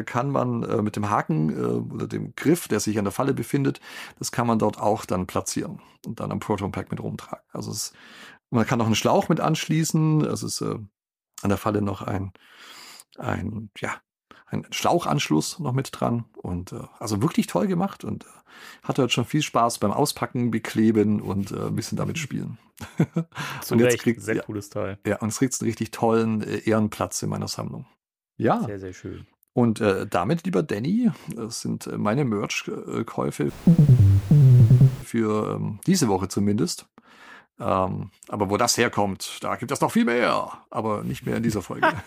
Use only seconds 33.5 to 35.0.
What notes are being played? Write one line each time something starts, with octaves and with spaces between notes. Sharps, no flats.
E3
D3
B2
G2
D3
C3
B2
A2
B2
C3